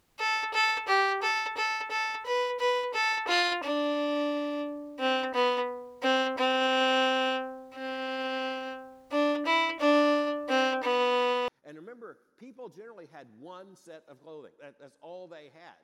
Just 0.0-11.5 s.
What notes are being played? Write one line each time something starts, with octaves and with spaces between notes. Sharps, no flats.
A4
A4
G4
A4
A4
A4
B4
B4
A4
F4
D4
C4
B3
C4
C4
C4
D4
E4
D4
C4
B3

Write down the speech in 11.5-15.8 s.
And remember, people generally had one set of clothing. That, that's all they had.